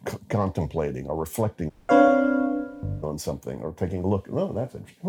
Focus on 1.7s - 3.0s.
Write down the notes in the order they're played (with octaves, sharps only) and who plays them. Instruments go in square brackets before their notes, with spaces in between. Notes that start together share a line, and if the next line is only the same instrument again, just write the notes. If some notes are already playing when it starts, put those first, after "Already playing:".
[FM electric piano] C4 D4 B4 C#5 F5
G1